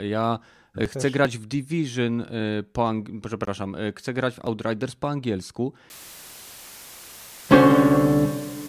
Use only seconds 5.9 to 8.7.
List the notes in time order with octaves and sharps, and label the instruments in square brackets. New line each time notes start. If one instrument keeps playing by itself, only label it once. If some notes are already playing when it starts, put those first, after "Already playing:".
[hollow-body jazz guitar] C2 D3 C#4 F#4 C5 C#5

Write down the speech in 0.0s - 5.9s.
Ja Chcę grać w Division, y, po ang- przepraszam, y, chcę grać w Outriders po angielsku.